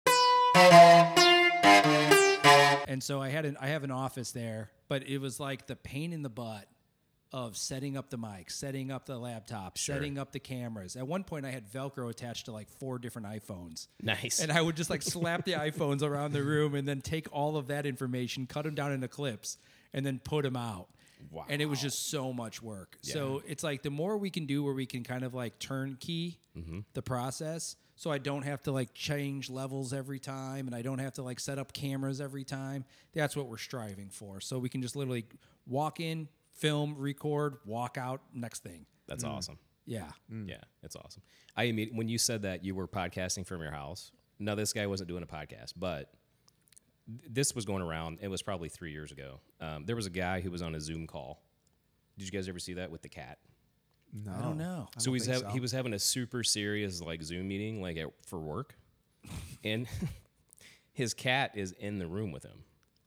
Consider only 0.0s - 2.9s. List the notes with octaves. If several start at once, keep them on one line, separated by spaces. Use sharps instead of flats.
B4
F3
E3
F4
G2
D3
G4
C#3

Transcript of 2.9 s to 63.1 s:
And so I had an I have an office there, but it was like the pain in the butt of setting up the mic, setting up the laptop, setting up the cameras. At one point, I had Velcro attached to like four different iPhones. Nice. And I would just like slap the iPhones around the room and then take all of that information, cut them down into clips, and then put them out. Wow. And it was just so much work. So it's like the more we can do where we can kind of like turnkey Mm-hmm. the process so I don't have to like change levels every time and I don't have to like set up cameras every time. That's what we're striving for. So we can just literally walk in, film, record, walk out, next thing. That's awesome. Yeah. Yeah, it's awesome. I imme- when you said that you were podcasting from your house. No, this guy wasn't doing a podcast, but th- this was going around. It was probably three years ago. Um, there was a guy who was on a Zoom call. Did you guys ever see that with the cat? No, I don't know. So don't he's think hav- he was having a super serious like Zoom meeting like at, for work, and his cat is in the room with him,